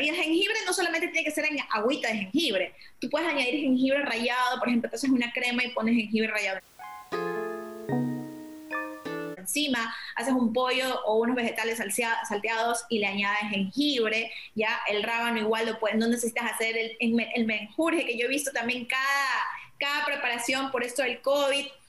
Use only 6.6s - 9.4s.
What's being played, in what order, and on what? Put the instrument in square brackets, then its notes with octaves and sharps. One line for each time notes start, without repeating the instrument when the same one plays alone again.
[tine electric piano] F#5 G#5 C6
[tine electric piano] F3 [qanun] F4 G#4 A4
[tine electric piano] A3
[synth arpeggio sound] C#3 B3 [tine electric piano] D#4 A#6
[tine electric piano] D#4 C5 [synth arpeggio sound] D6 A6 D#7
[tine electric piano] E3 [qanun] D4 A4